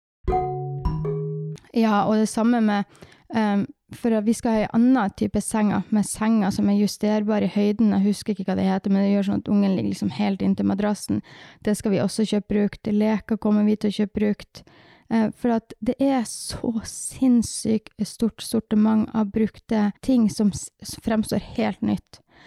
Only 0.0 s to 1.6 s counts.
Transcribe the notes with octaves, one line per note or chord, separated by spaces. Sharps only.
C#3 F#4 A4 F#5
D#3 B5
G#4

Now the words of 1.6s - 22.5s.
Ja, og det samme med um, For vi skal ha en annen type senger, med senger som er justerbare i høyden. Jeg husker ikke hva det heter, men det gjør sånn at ungen ligger liksom helt inntil madrassen. Det skal vi også kjøpe brukt. Leker kommer vi til å kjøpe brukt. Eh, for at det er så sinnssykt stort sortiment av brukte ting som fremstår helt nytt.